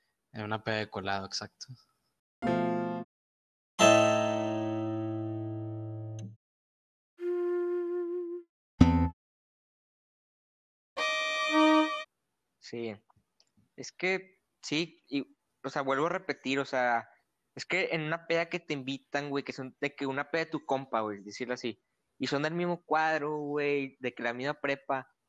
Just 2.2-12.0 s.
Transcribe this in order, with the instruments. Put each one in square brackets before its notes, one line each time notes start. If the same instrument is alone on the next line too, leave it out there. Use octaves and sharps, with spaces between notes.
[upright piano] B2 A3 F4 [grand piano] F3 F5
[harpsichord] A2 D#4 E5 A5 C6
[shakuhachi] F4
[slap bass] E2 B3 C4 [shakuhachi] A5
[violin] D#5 D6
[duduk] D#4